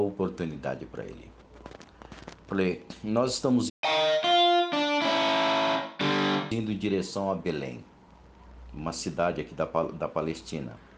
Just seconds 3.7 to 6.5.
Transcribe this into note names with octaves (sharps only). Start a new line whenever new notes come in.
D#5 G5
F4
D4
C#4 E4
D3 G3